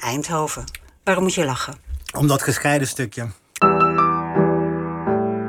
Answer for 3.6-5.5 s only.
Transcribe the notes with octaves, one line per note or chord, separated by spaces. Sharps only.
E2 E3 G3 E6
E6
D6
E2 E3 G3
A2 G3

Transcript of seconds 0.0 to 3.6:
Eindhoven. Waarom moet je lachen? Om dat gescheiden stukje.